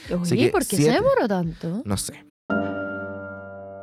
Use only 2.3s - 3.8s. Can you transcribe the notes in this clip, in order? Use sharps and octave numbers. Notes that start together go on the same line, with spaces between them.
G2 G3 F6